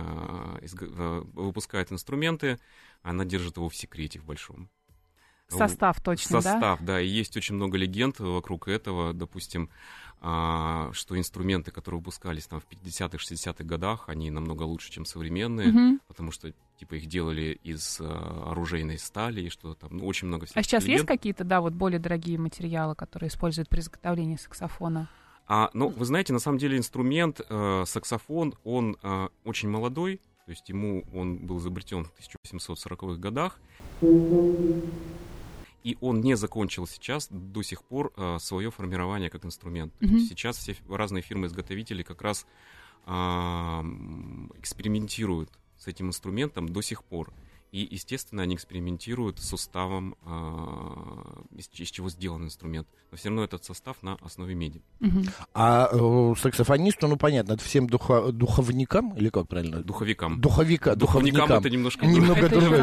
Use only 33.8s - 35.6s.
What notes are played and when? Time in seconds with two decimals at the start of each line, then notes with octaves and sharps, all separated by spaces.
34.02 E3
34.31 F3
34.59 E3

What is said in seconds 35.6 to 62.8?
и он не закончил сейчас до сих пор э, свое формирование как инструмент. Mm-hmm. Сейчас все разные фирмы-изготовители как раз э, экспериментируют с этим инструментом до сих пор. И, естественно, они экспериментируют с суставом, а, из, из чего сделан инструмент. Но все равно этот состав на основе меди. А э, саксофонисту, ну понятно, это всем духо- духовникам, или как правильно? Духовикам. Духовика, Духовникам духовникам. это немножко Немного Это другое.